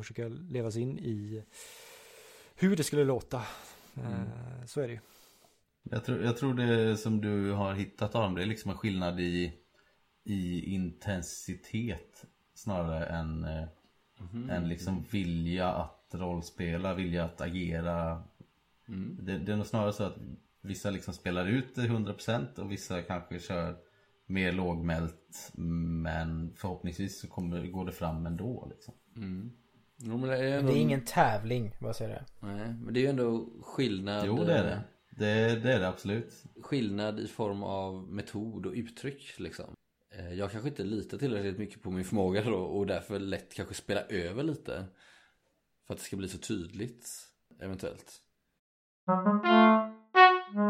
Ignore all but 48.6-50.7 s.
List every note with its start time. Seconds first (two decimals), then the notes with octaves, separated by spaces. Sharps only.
49.08 F#3
49.26 G#3
49.43 A3 F4
50.14 F#4
50.50 G#3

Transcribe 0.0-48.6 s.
försöka leva sig in i hur det skulle låta. Eh, Så är det ju. Jag tror, jag tror det som du har hittat Adam, det är liksom en skillnad i, i intensitet snarare än, Mhm. än liksom vilja att rollspela, vilja att agera. Mm. Det, det är nog snarare så att vissa liksom spelar ut det 100% och vissa kanske kör mer lågmält men förhoppningsvis så kommer, går det fram ändå liksom. Mm. Jo, men det är, ändå... det är ingen tävling, vad säger du? Nej, men det är ju ändå skillnad. Jo det är det. Det, det är det absolut. Skillnad i form av metod och uttryck liksom. Eh, Jag kanske inte litar tillräckligt mycket på min förmåga då och därför lätt kanske spela över lite. För att det ska bli så tydligt, eventuellt.